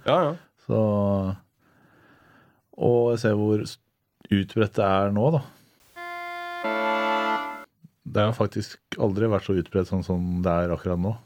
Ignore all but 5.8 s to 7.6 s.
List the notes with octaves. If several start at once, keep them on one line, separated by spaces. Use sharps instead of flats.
F4
A3 D4 E4 C#5 F5